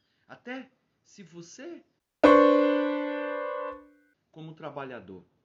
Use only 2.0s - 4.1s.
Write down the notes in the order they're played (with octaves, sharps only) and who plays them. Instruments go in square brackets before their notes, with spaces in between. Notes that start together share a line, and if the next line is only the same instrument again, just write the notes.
[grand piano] D4 B4 C5 C#6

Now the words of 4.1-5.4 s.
como trabalhador,